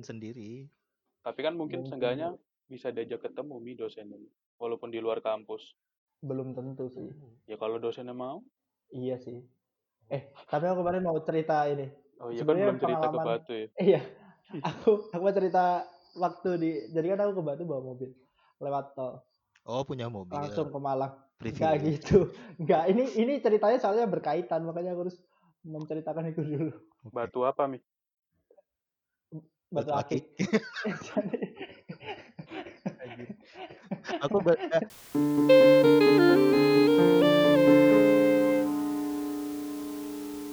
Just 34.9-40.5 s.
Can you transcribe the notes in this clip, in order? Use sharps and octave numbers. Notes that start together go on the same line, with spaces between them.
D3
D3
C5
D3
D3 A#4
G#4
D3
F4
C4
G4
D3 G#4
D3
A#4
F3
D3 D5
D3
C5
D3
G#3